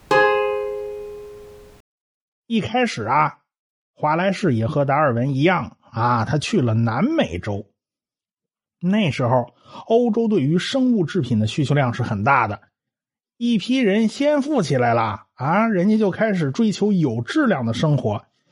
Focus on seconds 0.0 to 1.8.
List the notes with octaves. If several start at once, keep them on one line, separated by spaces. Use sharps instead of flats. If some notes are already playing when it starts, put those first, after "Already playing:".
G#4 C5